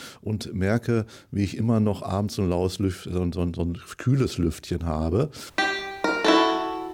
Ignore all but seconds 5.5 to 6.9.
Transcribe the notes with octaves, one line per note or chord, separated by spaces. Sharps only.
G4
A#4
E4 F#4 A4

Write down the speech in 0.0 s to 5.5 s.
und merke, wie ich immer noch abends so ein laues Lüft, so, so, so ein kühles Lüftchen habe.